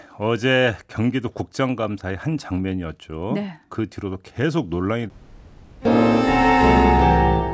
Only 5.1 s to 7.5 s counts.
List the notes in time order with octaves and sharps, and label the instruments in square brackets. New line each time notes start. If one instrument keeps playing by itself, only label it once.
[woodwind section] C2 A#2 [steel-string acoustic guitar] A#3 C#4 D#4 [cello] C4 A4
[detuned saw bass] D1 [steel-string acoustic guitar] C#4 [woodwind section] F#5 G#5 A#5
[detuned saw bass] C2 [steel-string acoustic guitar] A#2 F#3 G#3
[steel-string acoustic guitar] A2 E3 G4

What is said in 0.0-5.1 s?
어제 경기도 국정감사의 한 장면이었죠. 네. 그 뒤로도 계속 논란이